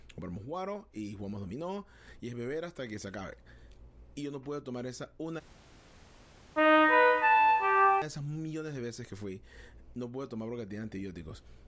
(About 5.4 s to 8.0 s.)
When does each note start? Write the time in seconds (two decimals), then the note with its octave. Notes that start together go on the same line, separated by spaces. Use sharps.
6.57 D#4
6.90 B4
7.22 A5
7.61 G4